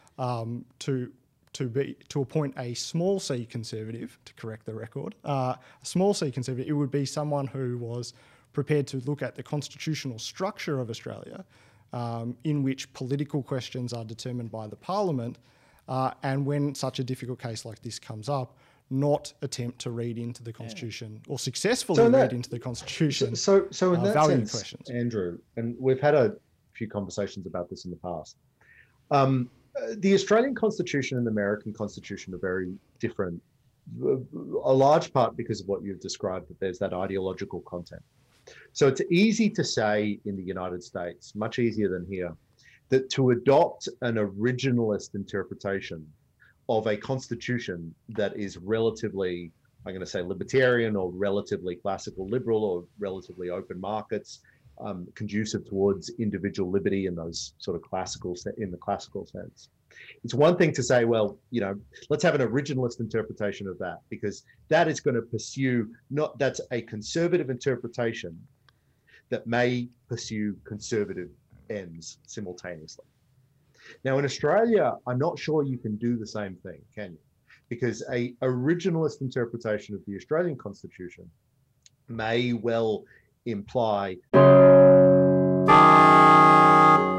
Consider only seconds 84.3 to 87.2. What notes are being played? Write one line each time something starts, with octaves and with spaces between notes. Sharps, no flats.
F#2 C#3 C6
D#3 G#4 A5 D6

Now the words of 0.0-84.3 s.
um, to to be to appoint a small c conservative to correct the record, uh, a small c conservative, it would be someone who was prepared to look at the constitutional structure of Australia, um, in which political questions are determined by the Parliament, uh, and when such a difficult case like this comes up, not attempt to read into the Constitution or successfully So in read into the Constitution. So, so in uh, that value sense, questions. Andrew, and we've had a few conversations about this in the past. Um, Uh, the Australian Constitution and the American Constitution are very different. Uh, a large part because of what you've described, that there's that ideological content. So it's easy to say in the United States, much easier than here, that to adopt an originalist interpretation of a constitution that is relatively, I'm going to say, libertarian or relatively classical liberal or relatively open markets, um, conducive towards individual liberty in those sort of classical in the classical sense. It's one thing to say, well, you know, let's have an originalist interpretation of that because that is going to pursue not that's a conservative interpretation that may pursue conservative ends simultaneously. Now, in Australia, I'm not sure you can do the same thing, can you? Because a originalist interpretation of the Australian Constitution may well imply